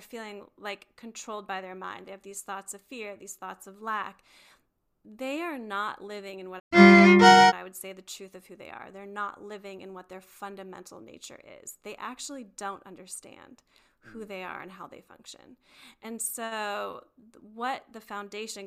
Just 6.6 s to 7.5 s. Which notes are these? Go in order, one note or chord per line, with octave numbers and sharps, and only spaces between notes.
G3 F4
A#4 F#5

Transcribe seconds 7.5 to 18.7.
I would say the truth of who they are. They're not living in what their fundamental nature is. They actually don't understand who hmm. they are and how they function. And so, what the foundation